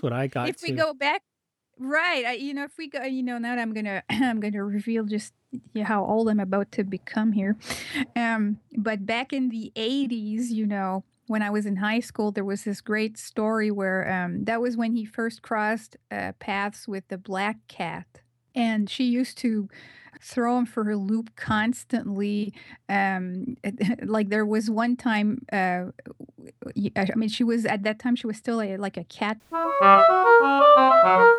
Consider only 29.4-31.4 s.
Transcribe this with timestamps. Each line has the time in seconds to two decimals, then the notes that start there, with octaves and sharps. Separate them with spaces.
29.53 E4
29.66 C#5
29.81 G3
29.96 E5
30.09 F#4
30.24 A#4
30.41 C#4
30.60 D5
30.76 C4
30.90 E5
31.04 F#3
31.17 A#4